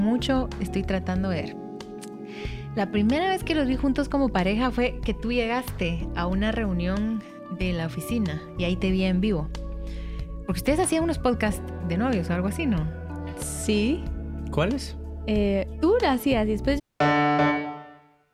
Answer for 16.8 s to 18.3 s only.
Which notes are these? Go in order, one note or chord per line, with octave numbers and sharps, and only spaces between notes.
D3
D3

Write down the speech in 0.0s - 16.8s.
mucho. Estoy tratando de ver. La primera vez que los vi juntos como pareja fue que tú llegaste a una reunión de la oficina y ahí te vi en vivo. Porque ustedes hacían unos podcasts de novios o algo así, ¿no? Sí. ¿Cuáles? Eh, tú lo hacías y después